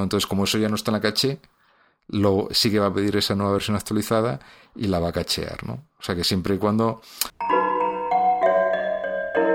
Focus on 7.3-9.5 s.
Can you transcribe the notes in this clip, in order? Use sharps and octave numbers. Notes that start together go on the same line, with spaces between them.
A#5
D#4 F#4 B4 B5
A#5
F#5
F#4 C#5 E5
D#5
C#5
E4 A#4 C#5 D#5